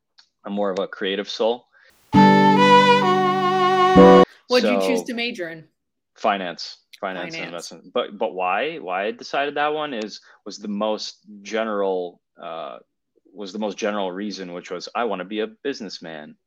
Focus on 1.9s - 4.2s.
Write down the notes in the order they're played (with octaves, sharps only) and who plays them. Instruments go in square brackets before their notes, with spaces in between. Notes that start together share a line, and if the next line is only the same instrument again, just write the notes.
[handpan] D3 G3 B3 D4 [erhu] A4
[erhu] B4
F#4
[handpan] F#3 C#4 E4 B4 D5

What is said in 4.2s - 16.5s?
What did so, you choose to major in? Finance, finance, finance, and investment. But but why? Why I decided that one is was the most general. Uh, was the most general reason, which was I want to be a businessman.